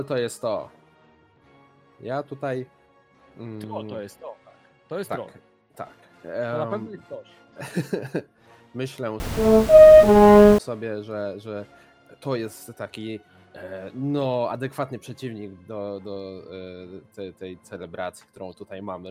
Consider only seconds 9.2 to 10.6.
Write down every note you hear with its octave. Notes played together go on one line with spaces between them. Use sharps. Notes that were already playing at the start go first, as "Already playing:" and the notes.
A3
D#5
G#3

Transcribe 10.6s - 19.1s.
sobie, że, że to jest taki e, no, adekwatny przeciwnik do, do e, tej, tej celebracji, którą tutaj mamy